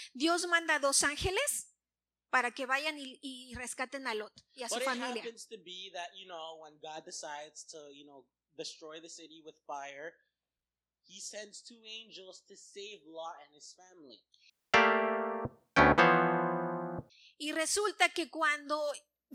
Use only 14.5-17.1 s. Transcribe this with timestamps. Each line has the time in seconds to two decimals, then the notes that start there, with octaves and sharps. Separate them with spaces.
14.74 A3 A#3 G4 D5 E5 F5
15.76 D2 A3 B3 C#4 G5
15.98 E3 F3 B3 C5 C#5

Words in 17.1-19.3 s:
Y resulta que cuando